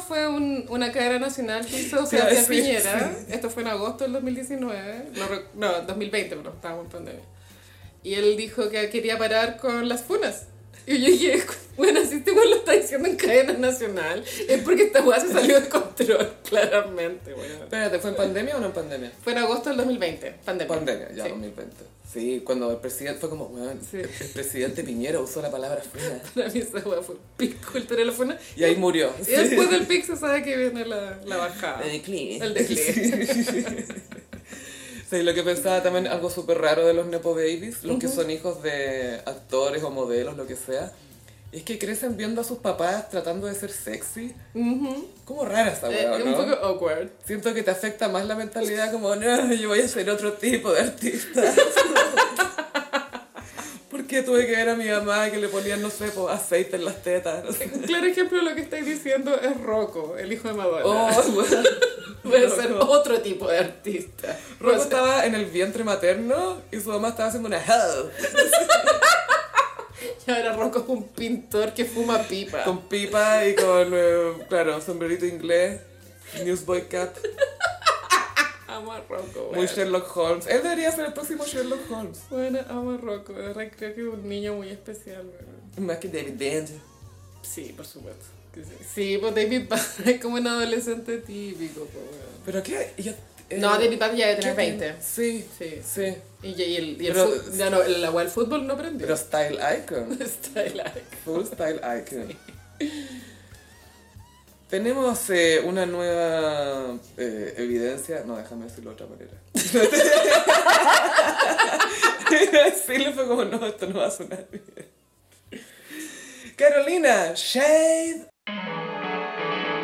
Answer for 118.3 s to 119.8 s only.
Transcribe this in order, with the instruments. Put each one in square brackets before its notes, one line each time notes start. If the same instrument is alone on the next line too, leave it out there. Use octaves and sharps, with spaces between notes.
[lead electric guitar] G#3
F#3
[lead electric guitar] E3 [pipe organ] A3 D4 G#4
[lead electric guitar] F#3
E3
F#3
E3